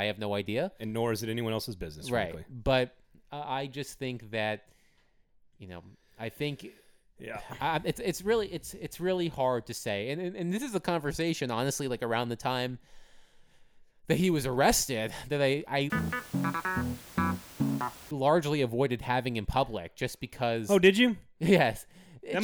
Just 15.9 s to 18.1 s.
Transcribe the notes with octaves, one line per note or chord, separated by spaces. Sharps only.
E2 E3 A3 B3
B3
C#3 F#3 C#4
E3
E3
F#3
E2 B2 B3
F#2 E3 F#3 B3
C#3 A3 C#4
B2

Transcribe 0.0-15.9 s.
have no idea. And nor is it anyone else's business, Right. frankly. But uh, I just think that, you know, I think Yeah. I, it's it's really it's it's really hard to say, and, and and this is a conversation, honestly, like around the time that he was arrested, that I I